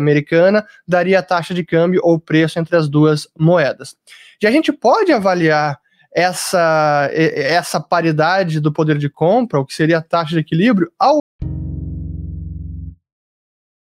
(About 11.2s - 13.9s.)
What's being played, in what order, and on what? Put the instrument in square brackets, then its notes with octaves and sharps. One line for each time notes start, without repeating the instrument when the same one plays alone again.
[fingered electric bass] C2 F2 C3 D#3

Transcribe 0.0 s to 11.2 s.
americana daria a taxa de câmbio ou preço entre as duas moedas. E a gente pode avaliar essa, essa paridade do poder de compra, o que seria a taxa de equilíbrio, ao